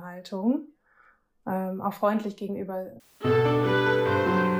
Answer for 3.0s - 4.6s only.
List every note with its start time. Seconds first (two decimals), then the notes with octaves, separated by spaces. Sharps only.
3.24 B2 A4
3.45 D4
3.65 G3 B4
3.86 A4
4.05 G2 C5
4.26 F#3